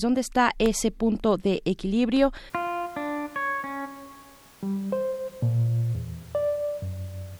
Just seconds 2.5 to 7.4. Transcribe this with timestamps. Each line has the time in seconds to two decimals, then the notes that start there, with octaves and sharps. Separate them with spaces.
2.55 F4
2.96 D4
3.36 C#5
3.64 C#4
4.63 G3
4.92 C5
5.42 A#2
5.95 E2
6.35 D5
6.82 F#2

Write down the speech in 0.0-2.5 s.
dónde está ese punto de equilibrio.